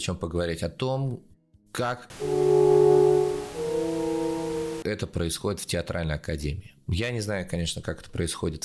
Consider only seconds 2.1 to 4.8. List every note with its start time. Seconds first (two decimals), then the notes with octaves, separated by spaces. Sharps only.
2.21 D3 F#4 G#4
3.55 E3 A#4